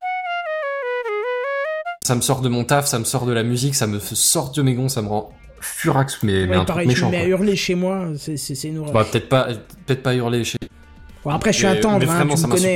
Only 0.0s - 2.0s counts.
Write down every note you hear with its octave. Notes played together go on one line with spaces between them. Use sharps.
F#5
F#5
F5
F5
D#5
C#5
B4
A#4
G#4
B4
C#5
D#5
F5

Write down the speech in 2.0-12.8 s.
Ça me sort de mon taf, ça me sort de la musique, ça me sort de mes gonds, ça me rend furax, mais, mais Ouais, un pareil, truc tu me méchant. mets à hurler chez moi, c'est c'est- c'est une horreur. Bah, peut-être pas, peut-être pas hurler chez. Bon, après, je suis mais- un tendre, mais hein, tu me connais.